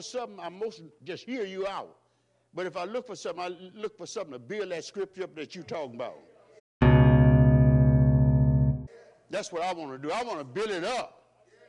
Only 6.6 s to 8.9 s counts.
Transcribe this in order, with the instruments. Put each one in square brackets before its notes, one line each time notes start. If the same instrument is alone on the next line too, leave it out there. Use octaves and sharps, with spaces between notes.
[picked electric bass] C#2 B2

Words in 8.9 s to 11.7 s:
That's what I want to do. I want to build it up.